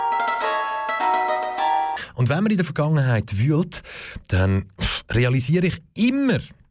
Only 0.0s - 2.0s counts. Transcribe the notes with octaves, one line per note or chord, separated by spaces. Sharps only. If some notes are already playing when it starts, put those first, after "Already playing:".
Already playing: G4 A#4 C#5
E5
F5
E5
E4 A4 C#5 D#5
E5
D#4 F#4 B4 F5
E5
D#5
D#5
E4 G4 A#4 C#5 A5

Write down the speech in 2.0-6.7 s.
Und wenn man in der Vergangenheit wühlt, dann realisiere ich immer,